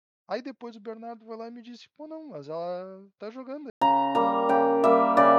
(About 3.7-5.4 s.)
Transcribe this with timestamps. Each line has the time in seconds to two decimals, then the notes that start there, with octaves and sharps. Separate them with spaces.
3.81 C#3 A#5
4.15 G3 A#3 A#5
4.49 C#3 G5
4.84 G3 A#3 E5
5.17 C#3 D5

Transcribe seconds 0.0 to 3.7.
Aí depois o Bernardo foi lá e me disse, pô, não, mas ela tá jogando